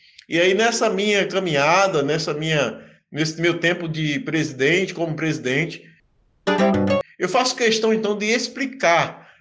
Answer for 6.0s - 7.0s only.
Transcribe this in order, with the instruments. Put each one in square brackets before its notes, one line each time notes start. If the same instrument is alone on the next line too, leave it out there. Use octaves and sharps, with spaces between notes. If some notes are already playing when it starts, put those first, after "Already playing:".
[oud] G3 D4 G#4
G3 C4 E4
[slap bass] G2 [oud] B2
[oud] B2 C#5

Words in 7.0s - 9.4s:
eu faço questão então de explicar